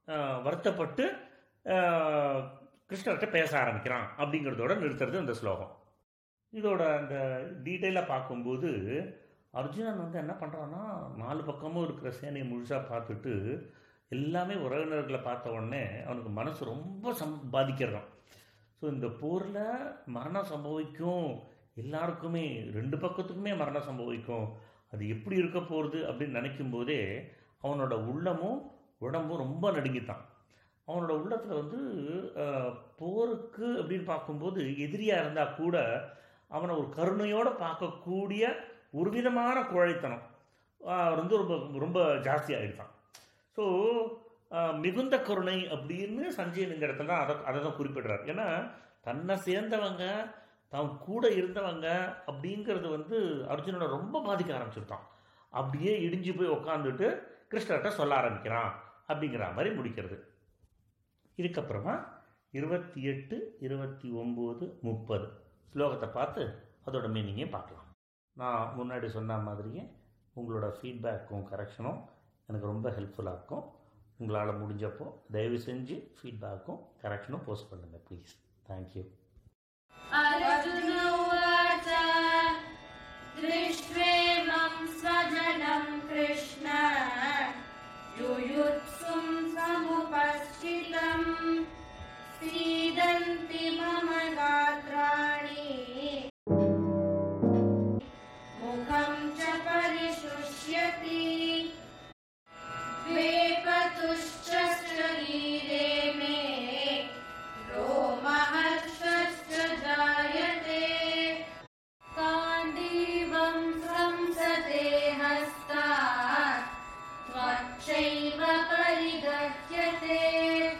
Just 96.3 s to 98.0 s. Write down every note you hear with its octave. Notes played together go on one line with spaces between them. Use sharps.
G2 E3 G#3
G#2 F3 A#3 C#4